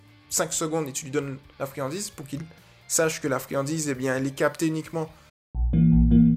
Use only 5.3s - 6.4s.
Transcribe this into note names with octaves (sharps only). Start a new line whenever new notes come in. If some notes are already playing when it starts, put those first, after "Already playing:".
A#1
A2 E3 A#3
A#1
A2 E3 A#3